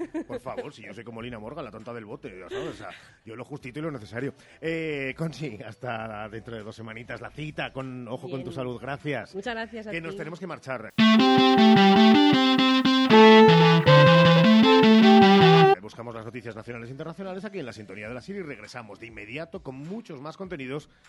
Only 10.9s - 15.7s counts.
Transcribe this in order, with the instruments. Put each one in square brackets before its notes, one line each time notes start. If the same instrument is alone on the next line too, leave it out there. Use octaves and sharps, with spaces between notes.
[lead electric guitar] A3
[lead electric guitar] C4 [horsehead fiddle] G4
[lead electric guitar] C4
A3
G3
A3
D4
C4
C4
C4
[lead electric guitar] A3 [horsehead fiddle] A4
[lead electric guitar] E3
[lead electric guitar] D3 [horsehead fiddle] C5
[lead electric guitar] E3
E3
A3
[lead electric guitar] C4 [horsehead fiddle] A4
[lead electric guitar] A3
[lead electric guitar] A3 [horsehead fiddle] G4
[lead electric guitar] G3
E3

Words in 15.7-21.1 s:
Eh, Buscamos las noticias nacionales e internacionales aquí en la sintonía de la serie y regresamos de inmediato con muchos más contenidos